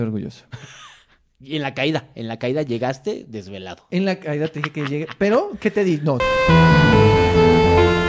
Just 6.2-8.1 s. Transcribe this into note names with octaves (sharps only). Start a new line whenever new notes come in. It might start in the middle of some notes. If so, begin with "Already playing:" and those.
Already playing: C5
E2 E3 B4
D2 D3
A2
G#1 G#2 A4
F2
E2 A4
F2
F4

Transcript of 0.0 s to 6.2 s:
orgulloso. Y en la caída, en la caída llegaste desvelado. En la caída te dije que llegué, pero ¿qué te di? No,